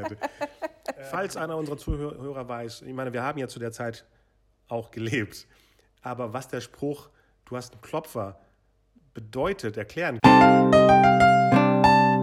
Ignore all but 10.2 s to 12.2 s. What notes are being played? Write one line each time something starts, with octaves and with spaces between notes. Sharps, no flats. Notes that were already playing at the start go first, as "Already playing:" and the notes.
C3 G3 C4 D#4 A4 A5
F5
D#5
G5
F5
F5
C3 G3 D4
A5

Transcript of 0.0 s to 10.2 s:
hätte. Falls einer unserer Zuhörer weiß, ich meine, wir haben ja zu der Zeit auch gelebt, aber was der Spruch, du hast einen Klopfer, bedeutet, erklären